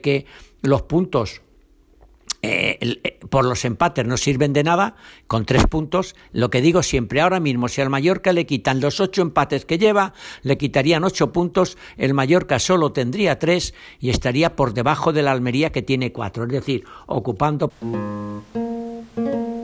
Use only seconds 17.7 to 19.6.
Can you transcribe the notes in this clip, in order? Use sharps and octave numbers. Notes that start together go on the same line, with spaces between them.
A#2
G#2
A#3
A#3
C#4
A#3